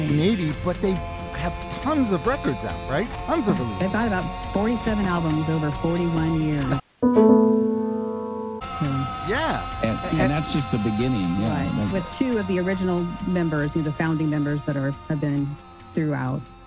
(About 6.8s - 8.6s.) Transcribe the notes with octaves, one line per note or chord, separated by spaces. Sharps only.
B3
A3
B3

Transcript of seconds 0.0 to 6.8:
1980, but they have tons of records out, right? Tons of releases. They've got about 47 albums over 41 years.